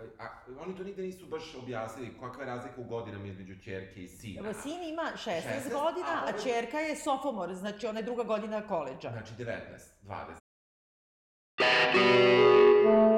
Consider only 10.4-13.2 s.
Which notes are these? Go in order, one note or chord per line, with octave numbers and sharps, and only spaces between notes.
G4 B4 D#5
G3 F#4 B4
G#4
A3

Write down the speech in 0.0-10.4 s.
a, oni to nigde nisu baš objasnili kakva je razlika u godinama između čerke i sina. Evo, sin ima 16, 16, godina, a a čerka je sophomore, znači ona je druga godina koleđa. Znači 19, 20,